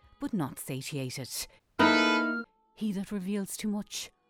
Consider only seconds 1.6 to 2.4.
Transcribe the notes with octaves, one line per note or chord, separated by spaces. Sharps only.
A#3 D#4 E4 G#4 A4 B4 F6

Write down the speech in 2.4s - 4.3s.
He that reveals too much